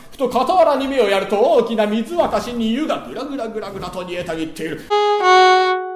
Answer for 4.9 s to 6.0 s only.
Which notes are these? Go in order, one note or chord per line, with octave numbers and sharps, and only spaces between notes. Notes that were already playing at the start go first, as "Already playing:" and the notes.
Already playing: G#4
F#4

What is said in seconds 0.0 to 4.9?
ふと傍らに目をやると大きな水沸かしに湯がぐらぐらぐらぐらと煮えたぎっている。